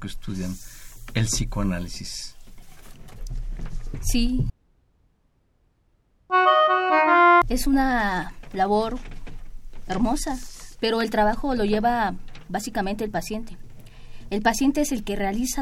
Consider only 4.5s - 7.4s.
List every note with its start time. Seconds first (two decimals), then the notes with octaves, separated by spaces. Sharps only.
6.32 F#4
6.46 D#5
6.69 F#4
6.90 D#4
7.07 F4